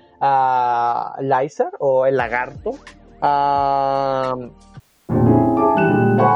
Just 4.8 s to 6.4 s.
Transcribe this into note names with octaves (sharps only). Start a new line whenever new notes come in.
F1 F2 A#2 D3
C4 C#4 E4 G#4 A4
G#4 E5 A5 D6
E3 G3 F#6 E7
A#2 D3 G3 G#3
A4 C5 F#5 G#5 B5 C#6